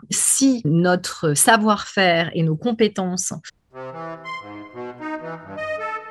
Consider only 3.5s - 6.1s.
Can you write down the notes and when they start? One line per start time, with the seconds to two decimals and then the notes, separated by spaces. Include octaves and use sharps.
3.73 C3
3.92 E3
4.25 C6
4.40 G#2
4.73 B2
5.00 D#4
5.21 E3
5.43 G2
5.57 D#5
5.79 A4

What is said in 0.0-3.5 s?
Si notre savoir-faire et nos compétences